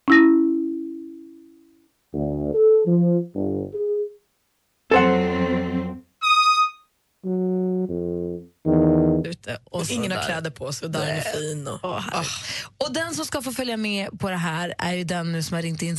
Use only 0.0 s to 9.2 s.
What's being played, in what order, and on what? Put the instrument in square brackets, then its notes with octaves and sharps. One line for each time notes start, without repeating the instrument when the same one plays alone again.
[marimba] C#4 E4 A#6
[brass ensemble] D2
A4
F3
G1
G#4
[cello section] F2 F#3 C4 [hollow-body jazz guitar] A4 C5 F#5
[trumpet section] D#6
[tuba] F#3
F2
[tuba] E2 [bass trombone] D#3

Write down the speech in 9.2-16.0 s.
ute. Och, ingen har kläder på sig och där är fin. Och... Åh, härligt. och den som ska få följa med på det här är ju den nu som har ringt in